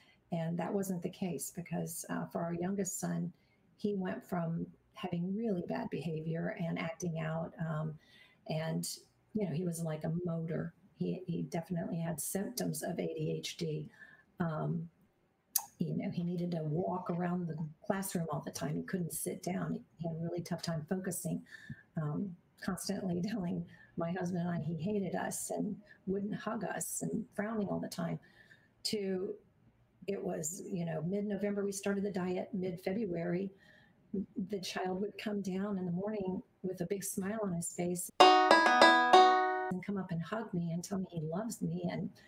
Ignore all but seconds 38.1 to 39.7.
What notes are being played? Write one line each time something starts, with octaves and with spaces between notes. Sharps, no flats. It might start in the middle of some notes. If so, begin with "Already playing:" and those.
D#4 F#4
E4
B3
E4
D#4 F#4